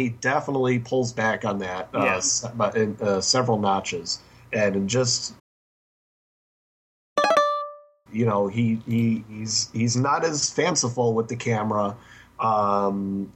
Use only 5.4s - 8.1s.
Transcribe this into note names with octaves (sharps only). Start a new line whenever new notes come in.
D5
G#5
E5
D5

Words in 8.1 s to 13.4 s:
you know, he, he he's he's not as fanciful with the camera, um,